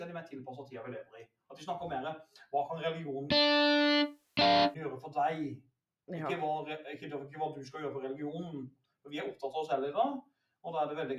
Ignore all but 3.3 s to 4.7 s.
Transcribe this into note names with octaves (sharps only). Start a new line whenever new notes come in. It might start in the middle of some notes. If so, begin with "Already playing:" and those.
D4
D4 F5